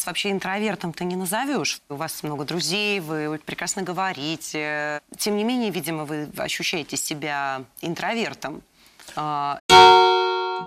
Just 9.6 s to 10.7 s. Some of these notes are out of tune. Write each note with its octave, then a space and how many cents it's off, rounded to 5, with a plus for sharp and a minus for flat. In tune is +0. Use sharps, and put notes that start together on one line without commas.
F#4 +0 A#4 -15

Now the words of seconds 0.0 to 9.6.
вообще интровертом-то не назовешь. У вас много друзей, вы прекрасно говорите. Тем не менее, видимо, вы ощущаете себя интровертом. А,